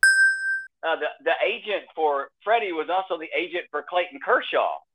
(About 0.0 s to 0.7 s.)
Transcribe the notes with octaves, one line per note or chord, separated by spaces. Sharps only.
G6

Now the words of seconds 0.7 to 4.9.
uh, the the agent for Freddie was also the agent for Clayton Kershaw.